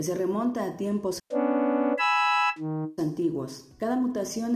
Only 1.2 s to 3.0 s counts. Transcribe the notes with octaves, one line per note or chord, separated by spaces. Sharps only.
B3 C#4 D4
G#5 B5 E6
D#3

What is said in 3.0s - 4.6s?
antiguos. Cada mutación